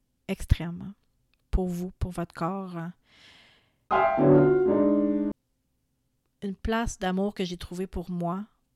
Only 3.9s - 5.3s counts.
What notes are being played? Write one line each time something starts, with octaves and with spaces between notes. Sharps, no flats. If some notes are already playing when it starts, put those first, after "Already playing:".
E5 F5 G5 G#5 C6 D#6
D3 F#3 B3 C#4 D4 F#4
F4 F#4
G#3 D4 D#4